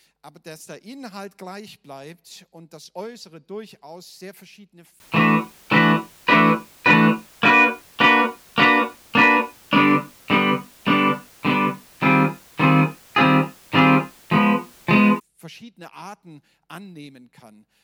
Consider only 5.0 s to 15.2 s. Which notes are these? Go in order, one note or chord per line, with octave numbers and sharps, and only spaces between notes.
E3 A3 D4 F#4 B4
E3 A3 D4 F#4 B4
E3 A3 D4 F#4 B4
E3 A3 D4 F#4 B4
A#3 D4 F#4 B4
A#3 D4 F#4 B4
A#3 D4 F#4 B4
A#3 D4 F#4 B4
D3 G3 B3 D4
D3 G3 B3 D4
D3 G3 B3 D4
D3 G3 B3 D4
D#3 G3 C4 F4 G#4
D#3 G3 C4 F4 G#4
D#3 G3 C4 F4 G#4
D#3 G3 C4 F4 G#4
F3 G#3 B3
F3 G#3 B3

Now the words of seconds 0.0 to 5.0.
aber dass der Inhalt gleich bleibt und das Äußere durchaus sehr verschiedene,